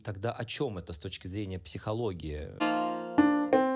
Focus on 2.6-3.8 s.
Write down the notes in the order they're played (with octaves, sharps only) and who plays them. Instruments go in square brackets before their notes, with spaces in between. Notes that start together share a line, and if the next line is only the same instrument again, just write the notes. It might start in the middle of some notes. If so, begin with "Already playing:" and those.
Already playing: [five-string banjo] F3 A#3 F4 [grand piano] D#4
[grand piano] D4
C4